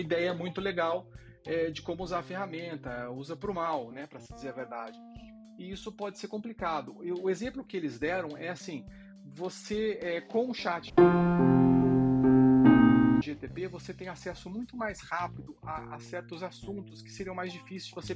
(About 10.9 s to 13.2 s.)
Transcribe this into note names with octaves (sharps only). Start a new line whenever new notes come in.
F3 F4
C3
C3
C3
A#2 D#4